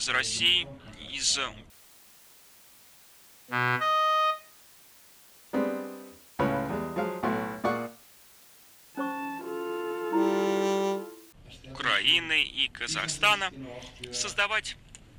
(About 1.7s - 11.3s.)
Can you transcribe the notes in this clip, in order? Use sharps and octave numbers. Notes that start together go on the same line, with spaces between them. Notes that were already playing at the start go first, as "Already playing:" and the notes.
B2
D#5
G3 G#3 B3 C4 D4
C#2 A2 C#3 F4 B4 C#5
E2 G3 G#3
F3 F#3 G#3 F5
B1 A2 A3 F#4 C6
A#2 A#3 G#4 D5 F#5 C#6
C#4 C5 A5 C#6
F4 F#4 A4
G3 E4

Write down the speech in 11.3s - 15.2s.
Украины и Казахстана создавать